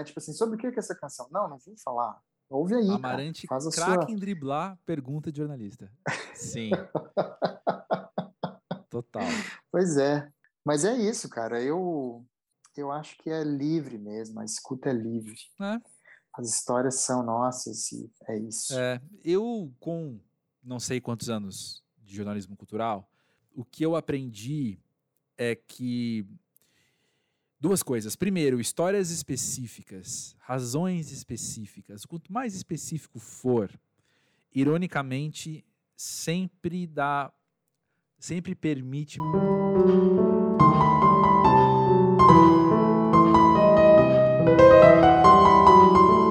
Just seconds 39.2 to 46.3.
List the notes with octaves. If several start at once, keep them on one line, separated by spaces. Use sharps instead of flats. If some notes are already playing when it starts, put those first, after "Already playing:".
Already playing: D#3 B5
G3
F#3
A3
D#3 C6
B5
G3 C6
B5
C3 A5
F#3
C6
E3 B5
A3
E3 C6
B5
G3 D#5
D#5
C3 D#5
E3
B4
C5
D#5
E3 E5
F#5
G3 C6
B5
F#3 B5
C6
A3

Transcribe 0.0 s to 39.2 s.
Tipo assim, sobre o que é essa canção? Não, não vou falar. Ouve aí, Amarante, cara. Faz craque sua... em driblar, pergunta de jornalista. Sim. Total. Pois é. Mas é isso, cara. Eu, eu acho que é livre mesmo. A escuta é livre. É as histórias são nossas e é isso. É, eu, com não sei quantos anos de jornalismo cultural, o que eu aprendi é que duas coisas. Primeiro, histórias específicas, razões específicas. Quanto mais específico for, ironicamente, sempre dá sempre permite